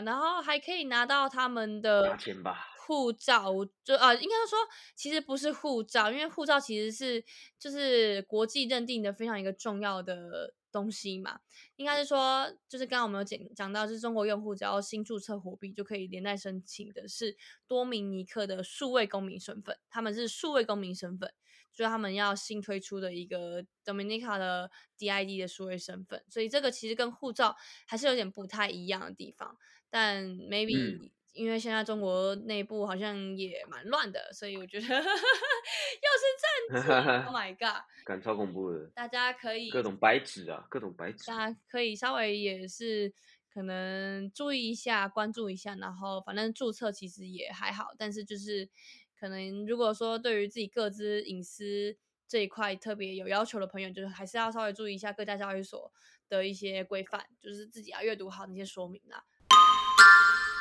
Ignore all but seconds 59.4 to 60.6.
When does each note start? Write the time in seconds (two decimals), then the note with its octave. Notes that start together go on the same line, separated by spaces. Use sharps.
59.51 C6 D#6
59.98 D6 F6 G6 A6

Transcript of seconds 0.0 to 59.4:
然后还可以拿到他们的钱吧。护照，就啊，应该说，其实不是护照，因为护照其实是就是国际认定的非常一个重要的东西嘛。应该是说，就是刚刚我们有讲讲到，就是中国用户只要新注册货币，就可以连带申请的是多米尼克的数位公民身份。他们是数位公民身份，就是他们要新推出的一个 Dominica 的 DID 的数位身份。所以这个其实跟护照还是有点不太一样的地方，但 maybe。因为现在中国内部好像也蛮乱的，所以我觉得 又是 战争， Oh my god，感超恐怖的。大家可以各种白纸啊，各种白纸，大家可以稍微也是可能注意一下，关注一下，然后反正注册其实也还好，但是就是可能如果说对于自己各自隐私这一块特别有要求的朋友，就是还是要稍微注意一下各家交易所的一些规范，就是自己要阅读好那些说明啦。